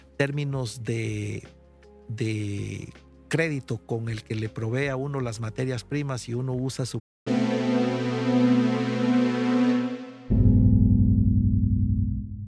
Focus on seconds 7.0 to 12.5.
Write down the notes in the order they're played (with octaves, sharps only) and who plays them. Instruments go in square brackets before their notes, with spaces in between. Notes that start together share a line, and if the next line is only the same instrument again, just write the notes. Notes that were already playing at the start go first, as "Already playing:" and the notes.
[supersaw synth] B2 A3 B3 C4
[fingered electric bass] F#1 B1 G#2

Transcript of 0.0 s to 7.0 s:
términos de, de crédito con el que le provee a uno las materias primas y uno usa su